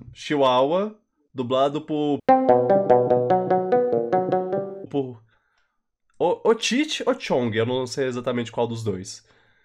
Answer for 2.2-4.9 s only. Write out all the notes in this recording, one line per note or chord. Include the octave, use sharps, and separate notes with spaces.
C4
B2
G3
B2
B2
F#3
F#3
B3
A#2
F#3
F#3
G3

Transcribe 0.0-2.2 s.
Chihuahua. Dublado por.